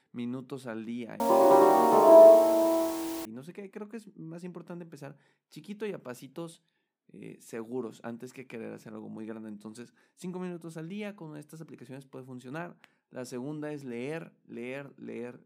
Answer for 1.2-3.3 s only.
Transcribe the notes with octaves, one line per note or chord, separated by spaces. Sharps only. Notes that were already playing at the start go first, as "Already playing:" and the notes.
Already playing: A#3 C#4
G3 F4
D#4 F#4
G3 G4
G3 F#4
A#3
G#3 A3 A4
E4